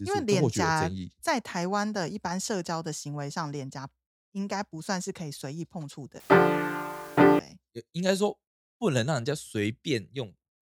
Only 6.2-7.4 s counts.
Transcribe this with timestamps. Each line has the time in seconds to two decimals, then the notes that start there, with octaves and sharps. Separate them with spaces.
6.30 D3 F3 D4 G4
7.17 D3 F3 D4 G4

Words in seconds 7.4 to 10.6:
哎，应该说不能让人家随便用